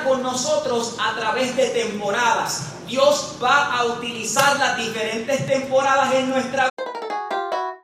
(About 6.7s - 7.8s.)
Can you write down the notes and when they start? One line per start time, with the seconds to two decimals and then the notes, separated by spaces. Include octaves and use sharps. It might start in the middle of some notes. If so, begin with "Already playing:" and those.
6.78 C5
6.86 B4
6.95 A#4
7.02 A4
7.10 F#4 G#4
7.31 F4 G4
7.52 E4 F#4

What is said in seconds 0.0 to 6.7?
con nosotros a través de temporadas. Dios va a utilizar las diferentes temporadas en nuestra